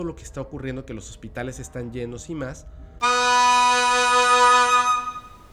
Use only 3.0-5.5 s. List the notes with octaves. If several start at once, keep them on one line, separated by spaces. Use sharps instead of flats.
B3 B4 D#6